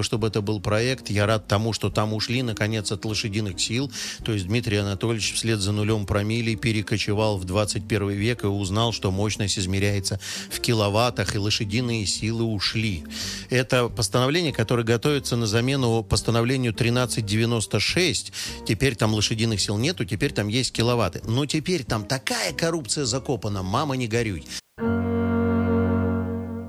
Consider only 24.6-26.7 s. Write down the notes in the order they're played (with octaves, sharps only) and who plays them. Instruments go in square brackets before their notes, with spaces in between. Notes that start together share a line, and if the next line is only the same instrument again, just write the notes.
[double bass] F#2 A#3